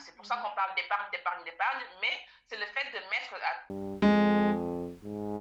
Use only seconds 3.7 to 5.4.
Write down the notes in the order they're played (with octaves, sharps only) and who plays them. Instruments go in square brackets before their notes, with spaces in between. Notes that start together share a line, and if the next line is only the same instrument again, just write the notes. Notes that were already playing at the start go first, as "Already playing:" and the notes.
Already playing: [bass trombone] G2
[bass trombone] F2 [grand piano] G#3
[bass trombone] G#2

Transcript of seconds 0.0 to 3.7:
C'est pour ça qu'on parle d'épargne, d'épargne, d'épargne, mais c'est le fait de mettre